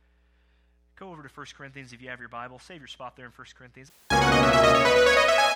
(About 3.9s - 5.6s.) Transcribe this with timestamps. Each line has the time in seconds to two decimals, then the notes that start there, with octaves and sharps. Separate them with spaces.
4.10 C#2 B2 A#3 C#4 G#5
4.22 F#5
4.32 D#5
4.43 E5
4.53 E5
4.63 D#5
4.75 C#5
4.85 B4
4.96 B4
5.06 C#5
5.17 D#5
5.28 E5
5.38 G#5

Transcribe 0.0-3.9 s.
Go over to 1 Corinthians if you have your Bible. Save your spot there in 1 Corinthians.